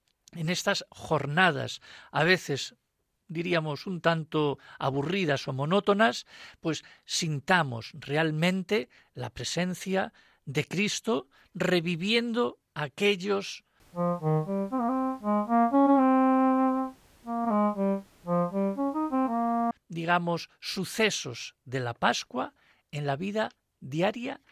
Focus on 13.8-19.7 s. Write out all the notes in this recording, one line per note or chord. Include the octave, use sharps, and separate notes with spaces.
F3
D#3
G3
C4
A#3
C4
G#3
A#3
C#4
C#4
C4
A#3
A#3
G#3
G3
F3
G3
C#4
D#4
C4
A#3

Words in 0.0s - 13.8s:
en estas jornadas, a veces diríamos un tanto aburridas o monótonas, pues sintamos realmente la presencia de Cristo reviviendo aquellos,